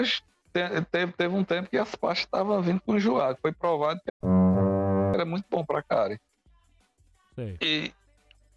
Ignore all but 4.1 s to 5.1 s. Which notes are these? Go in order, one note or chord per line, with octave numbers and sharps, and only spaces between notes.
F#2
G2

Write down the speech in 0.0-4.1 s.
te- Teve, teve um tempo que as pastas estavam vindo com joá, que foi provado que